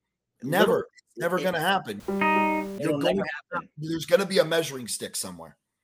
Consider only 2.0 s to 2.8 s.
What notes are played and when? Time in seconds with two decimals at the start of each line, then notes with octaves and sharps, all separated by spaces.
2.08 G3
2.21 D#4
2.36 G3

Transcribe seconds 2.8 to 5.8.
You're going happen. There's going to be a measuring stick somewhere.